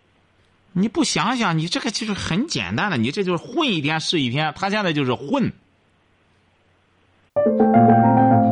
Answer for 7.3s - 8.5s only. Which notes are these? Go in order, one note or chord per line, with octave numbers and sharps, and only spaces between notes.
D5
A3 C5
A3 G5
A#2 F5
A3 G5
C4 A#5
C4 G5
A2 F5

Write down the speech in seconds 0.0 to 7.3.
你不想想，你这个就是很简单的，你这就是混一天是一天，他现在就是混。